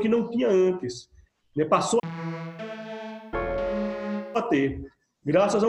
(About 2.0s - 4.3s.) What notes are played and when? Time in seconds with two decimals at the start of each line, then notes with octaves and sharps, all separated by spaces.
2.03 E3
2.59 A3
3.33 E1 F4 A4 C#5
3.58 G#3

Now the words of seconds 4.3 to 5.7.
a ter, graças a